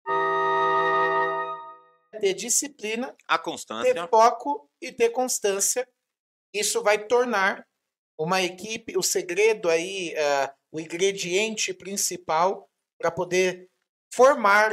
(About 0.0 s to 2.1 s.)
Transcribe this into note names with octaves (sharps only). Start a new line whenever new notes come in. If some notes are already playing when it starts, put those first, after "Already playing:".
E3 G4 A#5 D#6